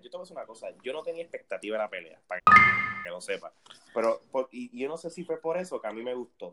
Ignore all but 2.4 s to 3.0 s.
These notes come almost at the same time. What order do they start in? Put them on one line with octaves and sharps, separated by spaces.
D#6 A6 C7